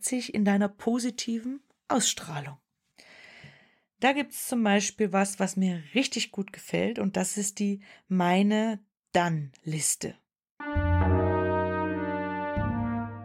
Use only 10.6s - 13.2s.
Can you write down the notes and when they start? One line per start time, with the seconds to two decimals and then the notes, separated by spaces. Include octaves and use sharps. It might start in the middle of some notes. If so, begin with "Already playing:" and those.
Already playing: D4
10.75 F2
11.01 F#2 D#4
11.79 D4
12.56 G#2 A#3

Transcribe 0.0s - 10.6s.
sich in deiner positiven Ausstrahlung. Da gibt's zum Beispiel was, was mir richtig gut gefällt, und das ist die meine dann-Liste.